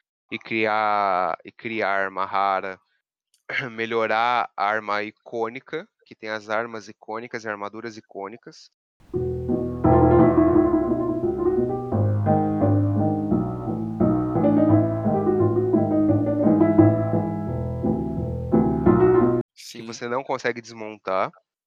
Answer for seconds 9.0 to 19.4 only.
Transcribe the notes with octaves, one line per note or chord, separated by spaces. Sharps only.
E1 F#4
E2 B2
E1 E4
F4
E4
F4
E2 B2 E4
F4
E4
F4
C#2 E4
F4
E4
F4
B2 E4
F4
E4
C#2 F#4
F4
F#4
B2
G4
G#1
G#2 D#3
G#1 D4
G#2 D#3
B1
A2 E3
B1 D#4
A2 E3
D4
D#4
A1 E4
G#2 D#3
G4
F#4
A1 F4
F#4
G#2 D#3 E4
D#4
A1 D4
D4
D4
G#2 E3 D#4
E4
A1 E4
G#2 E3
E1
D2 C3 E3
E1
D2 C3 E3
B1 F4
F#4
F4
B2